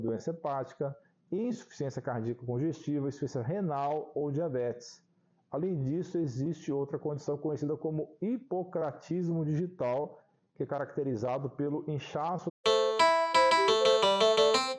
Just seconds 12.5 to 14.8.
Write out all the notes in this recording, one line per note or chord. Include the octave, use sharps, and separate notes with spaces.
A3 C5
E4 E5
E4 C5
E4
G4
A3
C5
A3
G3 D5
A3 E5
A3 D5
C4 C5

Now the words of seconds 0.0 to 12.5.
doença hepática, insuficiência cardíaca congestiva, insuficiência renal ou diabetes. Além disso, existe outra condição conhecida como hipocratismo digital, que é caracterizado pelo inchaço